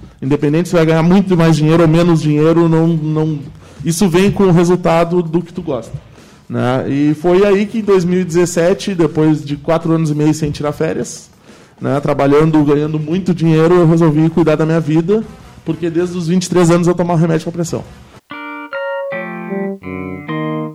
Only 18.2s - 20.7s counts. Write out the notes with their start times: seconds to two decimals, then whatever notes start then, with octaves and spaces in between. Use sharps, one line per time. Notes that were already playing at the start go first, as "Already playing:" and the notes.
18.31 D4 A#4
18.73 C#5 A#5 F6
19.12 F3 A3 G4
19.49 G3
19.83 F#2 D3
20.28 D#3 A#3 D#5 C6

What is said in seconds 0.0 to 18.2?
Independente se vai ganhar muito mais dinheiro ou menos dinheiro, não, não, isso vem com o resultado do que tu gosta. Né? E foi aí que em 2017, depois de quatro anos e meio sem tirar férias, né, trabalhando, ganhando muito dinheiro, eu resolvi cuidar da minha vida, porque desde os 23 anos eu tomava remédio para pressão.